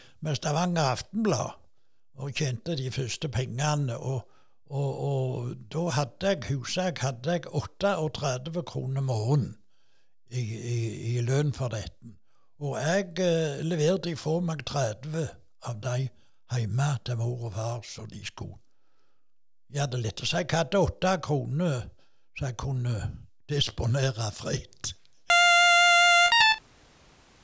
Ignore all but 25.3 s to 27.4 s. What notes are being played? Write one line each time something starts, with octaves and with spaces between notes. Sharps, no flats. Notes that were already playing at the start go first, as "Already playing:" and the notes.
Already playing: F5
A#5
A5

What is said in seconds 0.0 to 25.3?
med Stavanger Aftenblad og tjente de første pengene. Og, og, og da hadde jeg huset hadde jeg 38 kroner måneden i, i, i, lønn for dette. Og jeg eh, leverte ifra meg 30 av de hjemme til mor og far så de skulle. Jeg hadde lett å si. Jeg hadde åtte kroner så jeg kunne disponere fritt.